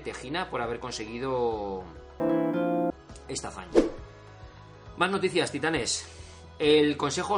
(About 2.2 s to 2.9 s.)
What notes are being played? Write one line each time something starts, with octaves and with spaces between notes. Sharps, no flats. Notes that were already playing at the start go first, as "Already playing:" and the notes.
Already playing: E3 A#3 C4 D4
E4
F3 F4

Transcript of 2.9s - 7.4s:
esta hazaña. Más noticias, titanes. El Consejo